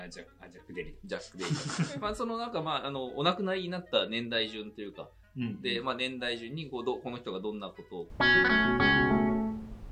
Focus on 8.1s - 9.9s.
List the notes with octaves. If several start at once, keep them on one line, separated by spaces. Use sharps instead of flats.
B2 C#4
F#3
B3
A3 C#4
B2
C#2 C#4
B2
A3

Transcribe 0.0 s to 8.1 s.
あ、ジャック、あ、ジャック・デリジャック・デイタ。まあ、そのなんか、まあ、あの、お亡くなりになった年代順というか、タ。うん。で、まあ、年代順にこうど、この人がどんなこ